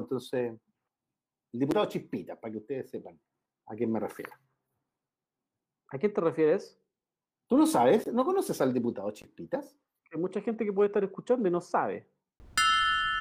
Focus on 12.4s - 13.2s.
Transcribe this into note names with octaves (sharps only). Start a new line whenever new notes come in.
E6 F#6 A6 C7 F7 G7